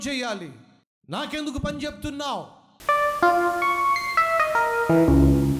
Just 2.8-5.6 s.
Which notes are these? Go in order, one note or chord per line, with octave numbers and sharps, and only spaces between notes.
D5
F4
C#6
C7
E5
D#5
A#4
E3
C#2